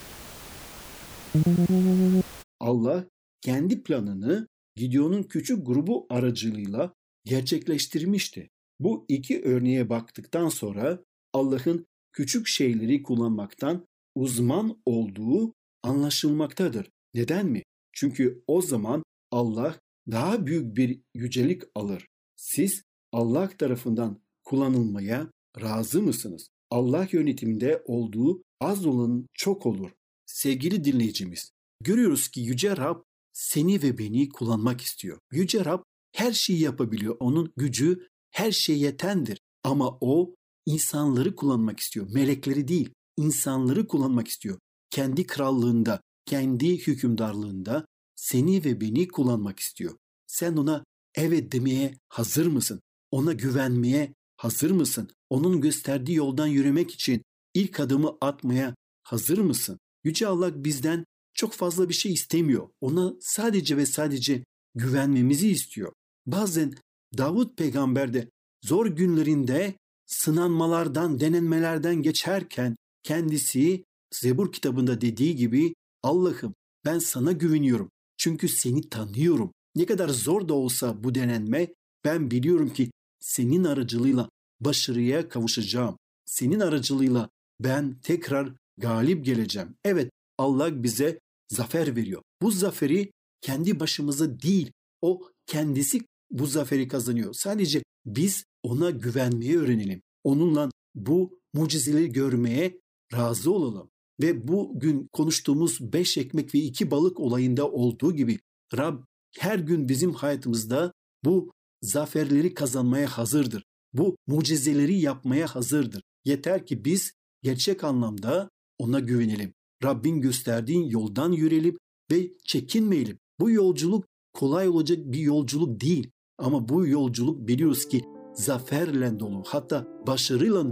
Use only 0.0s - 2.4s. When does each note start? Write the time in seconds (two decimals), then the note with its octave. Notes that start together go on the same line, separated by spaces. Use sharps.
1.35 D#3
1.46 F3
1.57 F3
1.69 F#3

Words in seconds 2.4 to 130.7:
Allah kendi planını Gideon'un küçük grubu aracılığıyla gerçekleştirmişti. Bu iki örneğe baktıktan sonra Allah'ın küçük şeyleri kullanmaktan uzman olduğu anlaşılmaktadır. Neden mi? Çünkü o zaman Allah daha büyük bir yücelik alır. Siz Allah tarafından kullanılmaya razı mısınız? Allah yönetiminde olduğu az olan çok olur. Sevgili dinleyicimiz, görüyoruz ki Yüce Rab seni ve beni kullanmak istiyor. Yüce Rab her şeyi yapabiliyor. Onun gücü her şeye yetendir. Ama o insanları kullanmak istiyor. Melekleri değil, insanları kullanmak istiyor. Kendi krallığında, kendi hükümdarlığında seni ve beni kullanmak istiyor. Sen ona evet demeye hazır mısın? Ona güvenmeye hazır mısın? Onun gösterdiği yoldan yürümek için ilk adımı atmaya hazır mısın? Yüce Allah bizden çok fazla bir şey istemiyor. Ona sadece ve sadece güvenmemizi istiyor. Bazen Davut peygamber de zor günlerinde sınanmalardan, denenmelerden geçerken kendisi Zebur kitabında dediği gibi Allah'ım ben sana güveniyorum. Çünkü seni tanıyorum. Ne kadar zor da olsa bu denenme ben biliyorum ki senin aracılığıyla başarıya kavuşacağım. Senin aracılığıyla ben tekrar galip geleceğim. Evet Allah bize zafer veriyor. Bu zaferi kendi başımıza değil, o kendisi bu zaferi kazanıyor. Sadece biz ona güvenmeyi öğrenelim. Onunla bu mucizeleri görmeye razı olalım. Ve bugün konuştuğumuz beş ekmek ve iki balık olayında olduğu gibi Rab her gün bizim hayatımızda bu zaferleri kazanmaya hazırdır. Bu mucizeleri yapmaya hazırdır. Yeter ki biz gerçek anlamda ona güvenelim. Rabbin gösterdiğin yoldan yürüyelim ve çekinmeyelim. Bu yolculuk kolay olacak bir yolculuk değil. Ama bu yolculuk biliyoruz ki zaferle dolu hatta başarıyla